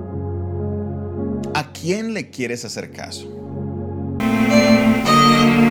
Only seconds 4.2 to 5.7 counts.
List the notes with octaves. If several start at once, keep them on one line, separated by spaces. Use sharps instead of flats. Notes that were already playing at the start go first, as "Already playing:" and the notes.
Already playing: A#2 A3 C4
D5
D3 F#3 A#3 D#5